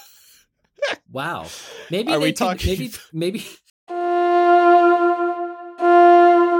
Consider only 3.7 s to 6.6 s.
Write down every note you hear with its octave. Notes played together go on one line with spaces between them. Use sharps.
F4
F4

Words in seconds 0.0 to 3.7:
Wow. Maybe Are they we could, talking- maybe maybe